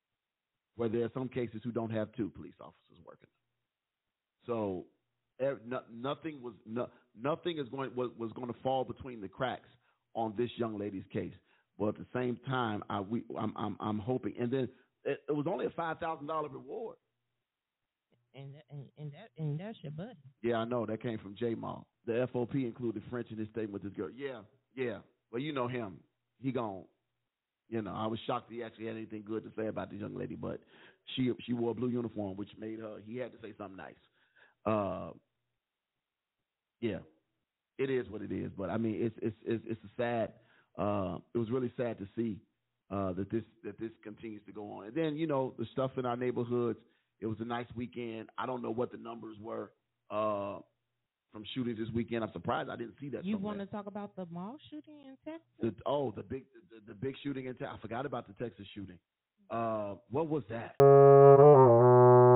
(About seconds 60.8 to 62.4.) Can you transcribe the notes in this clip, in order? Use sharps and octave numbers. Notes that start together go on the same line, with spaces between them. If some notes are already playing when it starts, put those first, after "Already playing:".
Already playing: C#3
C#3
D3
C3
A#2
B2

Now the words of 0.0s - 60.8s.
where there are some cases who don't have two police officers working. So no, nothing was no, nothing is going was, was going to fall between the cracks on this young lady's case. But at the same time, I we I'm I'm, I'm hoping, and then it, it was only a five thousand dollar reward. And that, and, and that and that's your buddy. Yeah, I know that came from J Mall. The FOP included French in his statement with this girl. Yeah, yeah. Well, you know him. He gone. You know, I was shocked he actually had anything good to say about this young lady, but she she wore a blue uniform, which made her. He had to say something nice. Uh, yeah, it is what it is. But I mean, it's it's it's, it's a sad. Uh, it was really sad to see uh, that this that this continues to go on. And then you know the stuff in our neighborhoods. It was a nice weekend. I don't know what the numbers were uh, from shootings this weekend. I'm surprised I didn't see that. You somewhere. want to talk about the mall shooting in Texas? The, oh, the big the, the big shooting in town. I forgot about the Texas shooting. Uh, what was that?